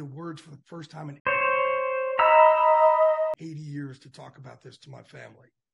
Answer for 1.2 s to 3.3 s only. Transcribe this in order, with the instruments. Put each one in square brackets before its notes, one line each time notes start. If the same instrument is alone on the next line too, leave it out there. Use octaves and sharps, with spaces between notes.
[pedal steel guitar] C5 C#5
[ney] D#5 [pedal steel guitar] A#5 B5 E6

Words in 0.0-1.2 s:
words for the first time in